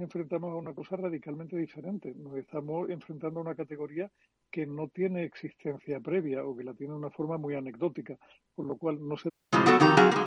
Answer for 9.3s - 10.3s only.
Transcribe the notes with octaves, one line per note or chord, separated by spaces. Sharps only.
A2 C3 F3 G#3
F#3 B3 F#4 A4
F2 D#3 G4 A#5
F#3 C4 F#4 G#4 F5
G#3 A#3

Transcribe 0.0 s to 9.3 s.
enfrentamos a una cosa radicalmente diferente. Nos estamos enfrentando a una categoría que no tiene existencia previa o que la tiene de una forma muy anecdótica, con lo cual no se